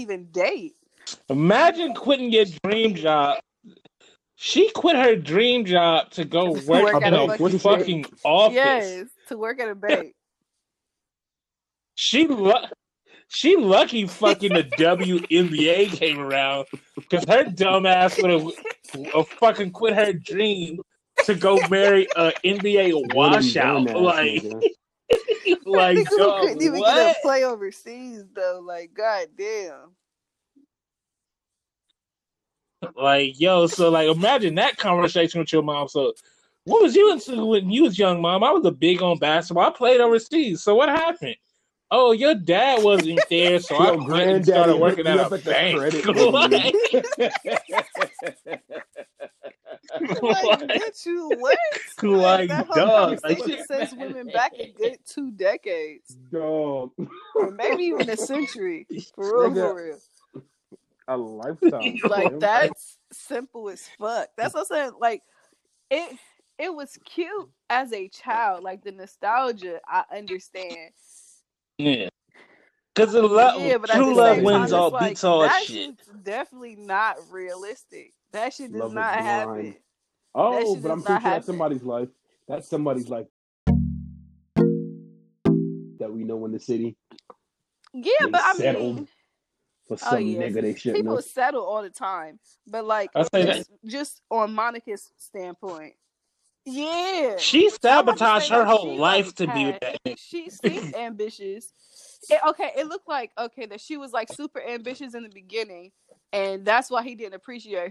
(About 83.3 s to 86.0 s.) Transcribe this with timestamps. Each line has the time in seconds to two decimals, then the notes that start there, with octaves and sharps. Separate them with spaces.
83.67 D#2 D3 F#3 A#3
84.56 E3 A3 C4 F4 A#4
85.45 E3 A3 C4 E4 G4